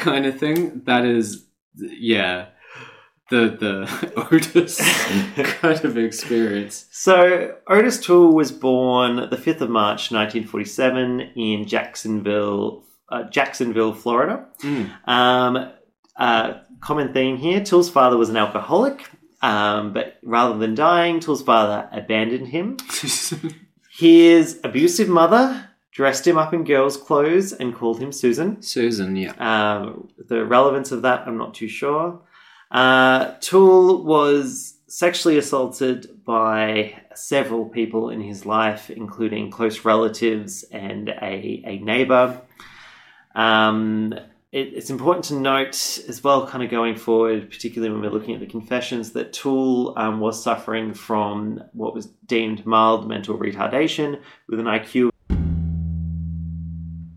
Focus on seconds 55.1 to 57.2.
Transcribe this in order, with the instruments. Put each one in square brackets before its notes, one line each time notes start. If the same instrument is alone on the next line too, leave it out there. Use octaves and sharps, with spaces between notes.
[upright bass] E2 C4